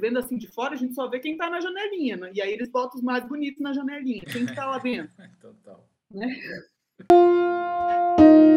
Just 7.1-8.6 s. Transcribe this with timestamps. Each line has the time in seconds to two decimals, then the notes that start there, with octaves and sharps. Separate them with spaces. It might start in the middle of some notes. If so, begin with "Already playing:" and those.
Already playing: F4
8.18 D#4